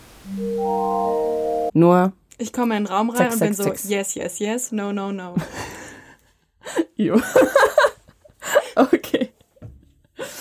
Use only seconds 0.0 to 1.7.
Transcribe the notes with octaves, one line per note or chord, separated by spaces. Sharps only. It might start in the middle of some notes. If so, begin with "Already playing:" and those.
G3
A#4
G3
A#4
G5
D#4 F5 A#5
G5 C6
D#4
C5 F5
A#3 A#4 D#5
A#3
D#4 C5 F5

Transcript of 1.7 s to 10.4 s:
Nur, Ich komme in den Raum rein Sex, und bin Sex, so, Sex. yes, yes, yes, no, no, no. Jo. okay.